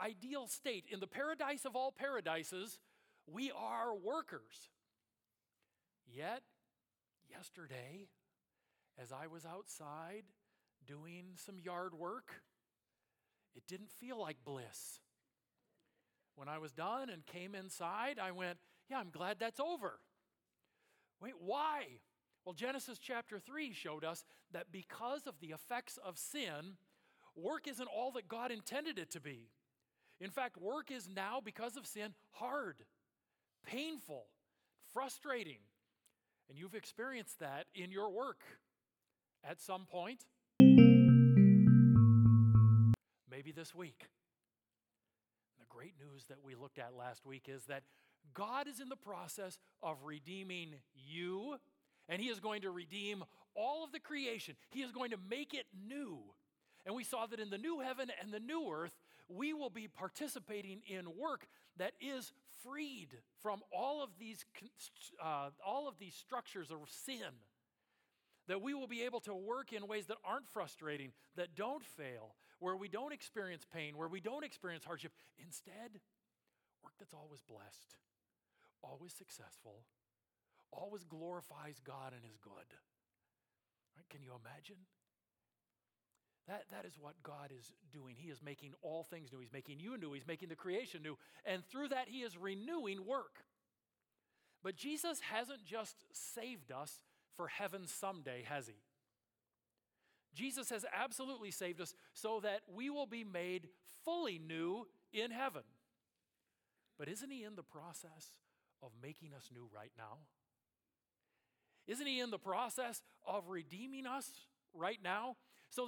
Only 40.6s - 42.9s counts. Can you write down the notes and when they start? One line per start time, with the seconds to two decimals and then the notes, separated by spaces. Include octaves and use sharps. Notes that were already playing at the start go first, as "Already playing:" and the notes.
Already playing: C3 G3 C4
40.78 C3 A#3
41.08 C3
41.37 G3
41.67 C3
41.96 A2
42.26 A2
42.55 A2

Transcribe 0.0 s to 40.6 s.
ideal state, in the paradise of all paradises, we are workers. Yet, yesterday, as I was outside doing some yard work, it didn't feel like bliss. When I was done and came inside, I went, Yeah, I'm glad that's over. Wait, why? Well, Genesis chapter 3 showed us that because of the effects of sin, work isn't all that God intended it to be. In fact, work is now, because of sin, hard, painful, frustrating. And you've experienced that in your work at some point,